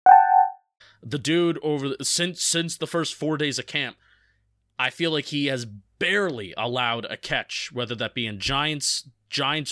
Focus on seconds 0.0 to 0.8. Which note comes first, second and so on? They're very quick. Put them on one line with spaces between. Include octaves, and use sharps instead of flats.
F#5 G5 A5